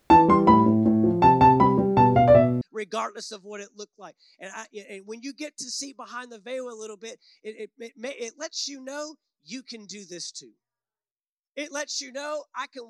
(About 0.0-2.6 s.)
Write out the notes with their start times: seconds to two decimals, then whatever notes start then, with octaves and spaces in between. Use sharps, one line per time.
0.10 E3 A5
0.28 G3 C6
0.47 A2 B5
0.66 A2
0.85 A2
1.04 F3
1.22 C3 A5
1.41 C3 A5
1.60 G3 B5
1.78 G3
1.97 B2 A5
2.15 B2 F5
2.28 D5
2.34 B2 E5